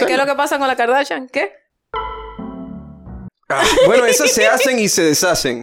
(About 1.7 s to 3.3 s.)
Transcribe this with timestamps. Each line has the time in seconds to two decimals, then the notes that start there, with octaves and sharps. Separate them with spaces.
1.94 G#1 A4 B5
2.38 F#3 A3 C4
2.66 D2
3.06 B1 A#2 F#3